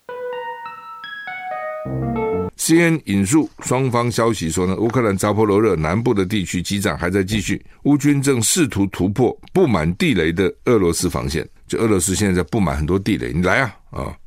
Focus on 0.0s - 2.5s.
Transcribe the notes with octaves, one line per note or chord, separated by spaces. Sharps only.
B4
A#5
E6
G#6
F#5
D#5
C2
A#3
A4
F#2